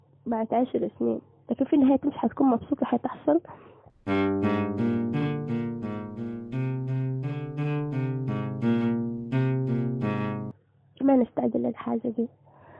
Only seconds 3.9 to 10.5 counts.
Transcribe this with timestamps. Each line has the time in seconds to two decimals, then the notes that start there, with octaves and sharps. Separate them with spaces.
4.08 G2
4.43 G#2
4.78 A#2
5.14 D3
5.48 A#2
5.83 G#2
6.17 A#2
6.53 C3
6.88 C3
7.23 D3
7.58 D3
7.92 C3
8.28 G#2
8.62 A#2
9.32 C3
9.67 A#2
10.02 G#2